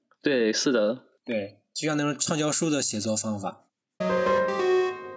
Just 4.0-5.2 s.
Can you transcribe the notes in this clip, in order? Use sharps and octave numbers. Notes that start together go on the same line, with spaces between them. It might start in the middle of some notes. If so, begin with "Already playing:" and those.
Already playing: F#3 D#5
C5
G3 C5
G4
F#4